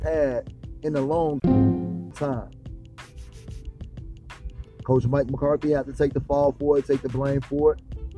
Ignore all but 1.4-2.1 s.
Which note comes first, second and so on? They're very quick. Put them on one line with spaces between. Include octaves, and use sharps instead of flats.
F3 C4 G#2